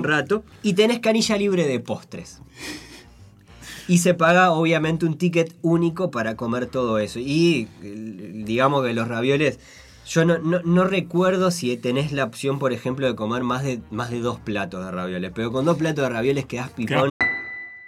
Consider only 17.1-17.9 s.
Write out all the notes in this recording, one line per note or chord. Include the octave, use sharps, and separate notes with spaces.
B6